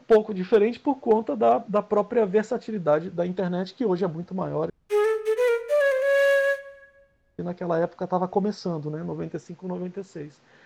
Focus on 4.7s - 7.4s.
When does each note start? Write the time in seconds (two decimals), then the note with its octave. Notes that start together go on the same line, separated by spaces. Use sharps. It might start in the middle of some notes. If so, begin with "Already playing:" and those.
4.91 G#4
5.05 A4
5.26 A4
5.37 B4
5.48 A#4
5.70 D5
5.81 C#5
5.92 C5
6.02 C#5